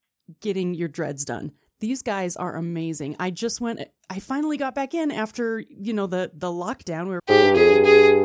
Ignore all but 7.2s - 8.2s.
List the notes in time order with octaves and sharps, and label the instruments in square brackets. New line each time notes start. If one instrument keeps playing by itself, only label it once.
[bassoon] G#2 [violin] G4
[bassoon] G2
[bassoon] F2 [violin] G#4
[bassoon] G2
[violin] G#4